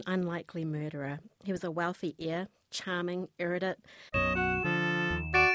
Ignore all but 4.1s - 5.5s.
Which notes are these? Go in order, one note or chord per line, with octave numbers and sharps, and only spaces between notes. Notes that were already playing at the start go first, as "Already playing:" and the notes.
B1 F#2 B2 C#5 D#5 E7
F#4 F#5
D3 F3 A4
D#2
F#4 D5 A6 D7 E7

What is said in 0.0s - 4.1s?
unlikely murderer. He was a wealthy heir, charming, erudite,